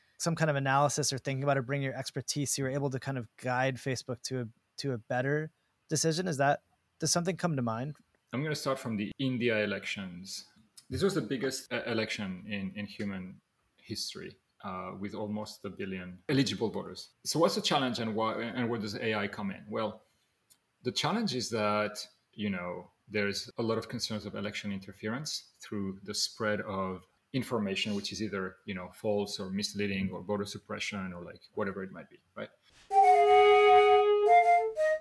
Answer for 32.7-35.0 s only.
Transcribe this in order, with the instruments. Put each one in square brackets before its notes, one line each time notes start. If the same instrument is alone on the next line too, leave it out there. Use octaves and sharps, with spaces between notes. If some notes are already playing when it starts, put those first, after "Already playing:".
[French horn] G#4 [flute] G5
[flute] F#5
F5
F#5
[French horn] A4 [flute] F5
[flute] F5
D#5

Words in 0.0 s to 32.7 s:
some kind of analysis or thinking about it bring your expertise you were able to kind of guide facebook to a to a better decision is that does something come to mind i'm going to start from the india elections this was the biggest election in in human history uh, with almost a billion eligible voters. So, what's the challenge, and why? And where does AI come in? Well, the challenge is that you know there's a lot of concerns of election interference through the spread of information which is either you know false or misleading or voter suppression or like whatever it might be right